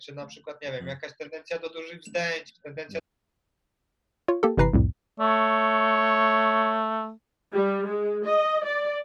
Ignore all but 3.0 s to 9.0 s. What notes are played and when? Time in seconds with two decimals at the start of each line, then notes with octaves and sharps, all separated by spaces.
4.28 F4 C#5
4.43 A#3 G4 A4
4.57 G1 C3 E3 B4 A#5 C7
4.73 C2 F2 A2
5.20 A3 C#5
7.53 G3
7.86 G#3
8.25 D#5
8.65 D5